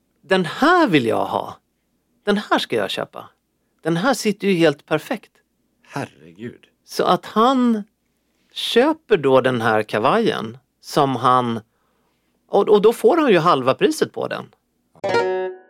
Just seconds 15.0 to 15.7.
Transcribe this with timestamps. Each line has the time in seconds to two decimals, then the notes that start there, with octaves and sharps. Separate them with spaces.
15.04 G3
15.09 F#3
15.14 A#4
15.19 F#3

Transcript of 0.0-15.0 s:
den här vill jag ha. Den här ska jag köpa. Den här sitter ju helt perfekt. Herregud. Så att han köper då den här kavajen som han och, och då får han ju halva priset på den.